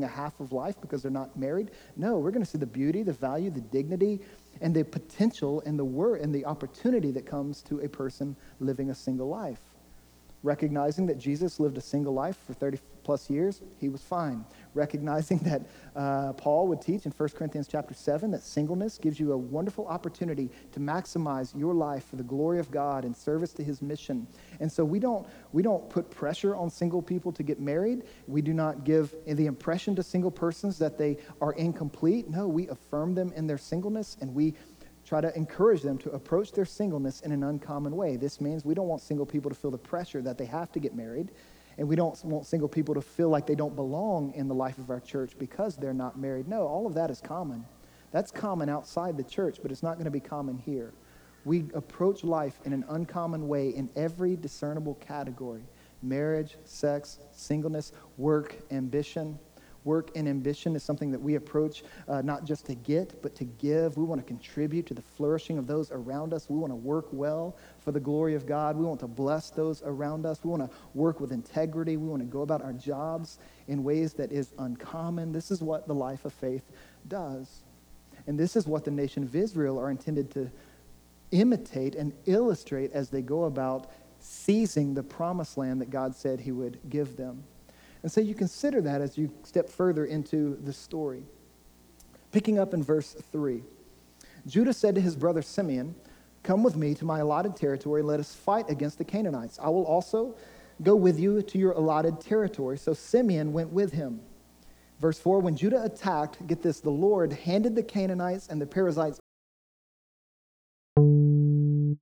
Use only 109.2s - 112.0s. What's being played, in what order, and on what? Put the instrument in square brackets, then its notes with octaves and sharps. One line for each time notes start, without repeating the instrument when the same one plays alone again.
[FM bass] D3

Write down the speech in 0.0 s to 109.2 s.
a half of life because they're not married. No, we're going to see the beauty, the value, the dignity, and the potential and the word and the opportunity that comes to a person living a single life recognizing that Jesus lived a single life for 30 plus years, he was fine. Recognizing that uh, Paul would teach in 1 Corinthians chapter 7 that singleness gives you a wonderful opportunity to maximize your life for the glory of God and service to his mission. And so we don't, we don't put pressure on single people to get married. We do not give the impression to single persons that they are incomplete. No, we affirm them in their singleness and we try to encourage them to approach their singleness in an uncommon way. This means we don't want single people to feel the pressure that they have to get married, and we don't want single people to feel like they don't belong in the life of our church because they're not married. No, all of that is common. That's common outside the church, but it's not going to be common here. We approach life in an uncommon way in every discernible category marriage, sex, singleness, work, ambition. Work and ambition is something that we approach uh, not just to get, but to give. We want to contribute to the flourishing of those around us. We want to work well for the glory of God. We want to bless those around us. We want to work with integrity. We want to go about our jobs in ways that is uncommon. This is what the life of faith does. And this is what the nation of Israel are intended to imitate and illustrate as they go about seizing the promised land that God said he would give them. And so you consider that as you step further into the story. Picking up in verse 3 Judah said to his brother Simeon, Come with me to my allotted territory, and let us fight against the Canaanites. I will also go with you to your allotted territory. So Simeon went with him. Verse 4 When Judah attacked, get this, the Lord handed the Canaanites and the Perizzites